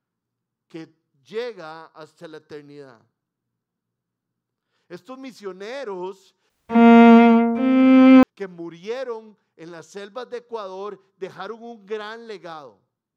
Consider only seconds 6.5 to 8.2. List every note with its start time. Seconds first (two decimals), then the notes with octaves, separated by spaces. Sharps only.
6.73 A#3
7.60 C4